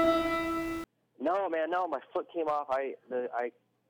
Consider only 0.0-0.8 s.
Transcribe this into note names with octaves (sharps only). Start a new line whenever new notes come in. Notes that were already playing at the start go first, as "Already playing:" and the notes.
Already playing: E4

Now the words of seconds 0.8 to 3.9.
No, man, no, my foot came off. I the I